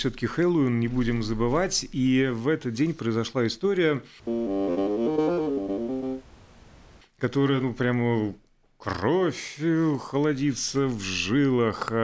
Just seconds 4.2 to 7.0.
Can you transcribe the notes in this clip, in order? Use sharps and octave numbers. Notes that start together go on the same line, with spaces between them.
A#2
G2
F2
G2
G#2
A#2
D#3
D#3
F3
D#3
C#3
G2
G2
A#2
C3
C3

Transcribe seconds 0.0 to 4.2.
Все-таки Хэллоуин не будем забывать. И в этот день произошла история,